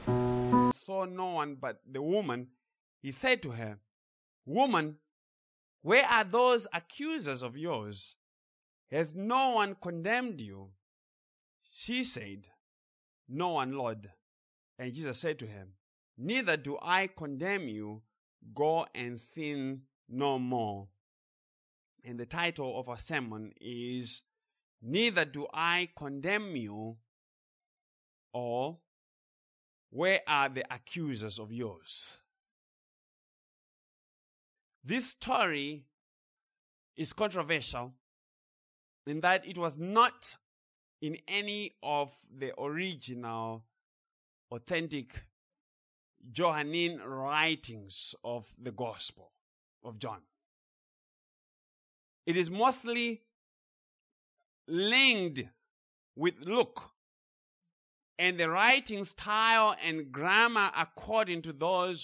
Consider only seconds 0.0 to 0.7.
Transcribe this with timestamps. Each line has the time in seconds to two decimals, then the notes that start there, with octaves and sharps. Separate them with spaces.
0.07 B2
0.52 B3